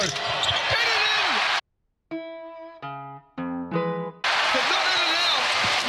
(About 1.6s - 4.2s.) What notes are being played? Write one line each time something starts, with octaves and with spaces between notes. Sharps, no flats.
E4
C#3
F2 C4
E3 F3 G#3 B4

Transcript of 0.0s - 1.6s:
In and in,